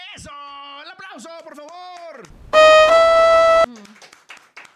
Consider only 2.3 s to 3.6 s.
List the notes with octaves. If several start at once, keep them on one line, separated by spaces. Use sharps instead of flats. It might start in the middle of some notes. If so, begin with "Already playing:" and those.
D#5
E5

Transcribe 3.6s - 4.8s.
Mm.